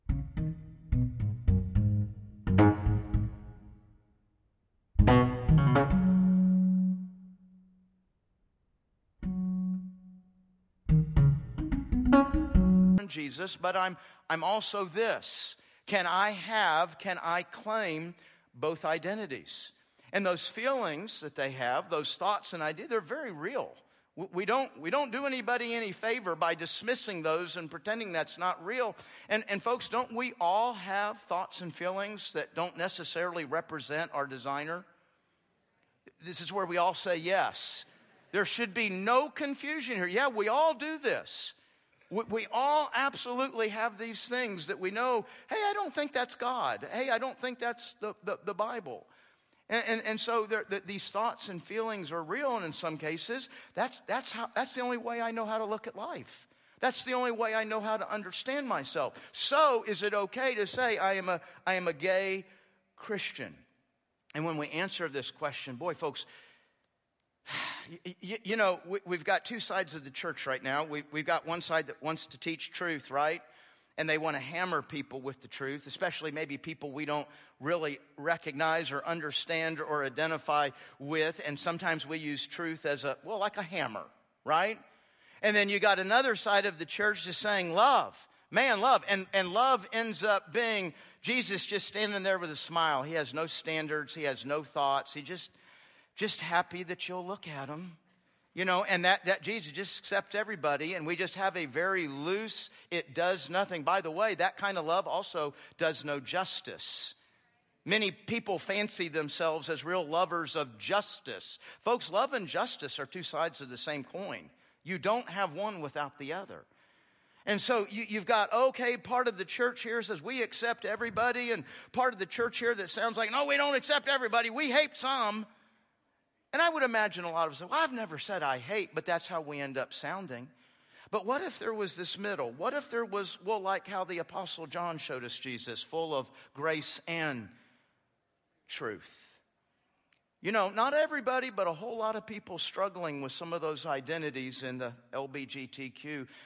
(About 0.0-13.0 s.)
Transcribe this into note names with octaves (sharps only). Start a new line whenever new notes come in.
C#3
D#3
B2
G#2
F#2
G#2
F#2
G#2
G#2
G#2
G#2
B2
D#3
C#3
B2
C#3
F#3
F#3
D#3
C#3
D#4
C#4
B3
B3
C#4
D#4
F#3